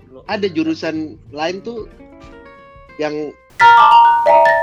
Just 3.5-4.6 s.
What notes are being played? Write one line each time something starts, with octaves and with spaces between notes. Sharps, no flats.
A#5 F6 A6 B6
A5 C6 D6
A#5 F7
F#6
D5 E5 G#5 A#5
A6 A#6